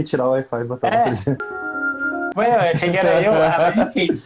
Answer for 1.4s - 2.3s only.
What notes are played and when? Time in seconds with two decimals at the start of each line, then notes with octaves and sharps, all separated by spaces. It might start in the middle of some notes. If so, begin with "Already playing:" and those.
Already playing: F#4 G#4 F6
1.51 F#4
1.62 D#4
1.73 C#4
1.94 C#4
2.03 D#4
2.12 F4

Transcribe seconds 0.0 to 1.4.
tirar o Wi-Fi e botar é, o 4G.